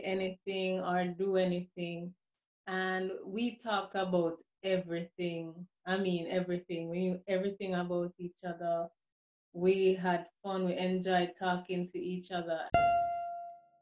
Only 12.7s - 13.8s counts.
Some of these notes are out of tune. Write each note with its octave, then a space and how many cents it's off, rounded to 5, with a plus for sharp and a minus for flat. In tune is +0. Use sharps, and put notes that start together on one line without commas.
F5 -15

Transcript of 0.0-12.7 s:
anything or do anything. And we talked about everything. I mean, everything. We knew everything about each other. We had fun. We enjoyed talking to each other.